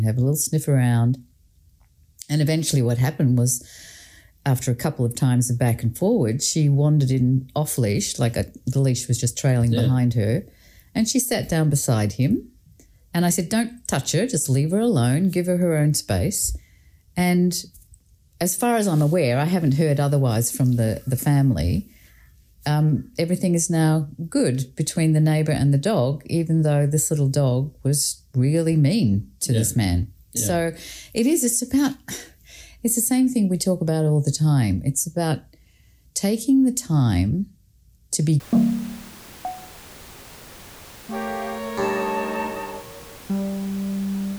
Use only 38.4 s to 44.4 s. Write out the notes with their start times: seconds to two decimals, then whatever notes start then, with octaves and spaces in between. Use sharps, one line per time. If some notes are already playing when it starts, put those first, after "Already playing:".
38.53 E3 G3 A#3
39.45 F#5
41.09 A3 G4 A#4 C#5 F5
41.78 G2 D#4 A5
43.29 G3